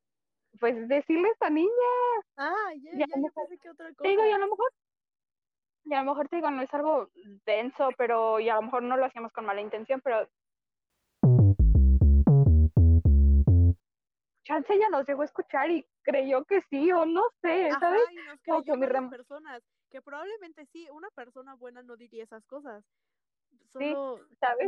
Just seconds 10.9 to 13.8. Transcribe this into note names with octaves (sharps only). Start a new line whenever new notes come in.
B2
G2
G#1
C2
C#2
C#3
D#2
E2
C#2
F2